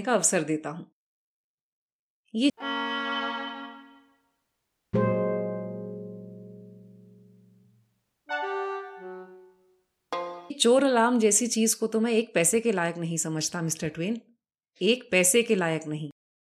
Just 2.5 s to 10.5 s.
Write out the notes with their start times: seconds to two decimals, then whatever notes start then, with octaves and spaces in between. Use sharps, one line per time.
2.61 A#3 C#4
4.93 A#2 F#3 G#3 G#4 C5
8.29 D4 F#5 A5
8.42 G4
8.99 F#3
10.12 F3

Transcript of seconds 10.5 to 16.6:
चोर अलार्म जैसी चीज़ को तो मैं एक पैसे के लायक नहीं समझता, मिस्टर ट्वेन। एक पैसे के लायक नहीं।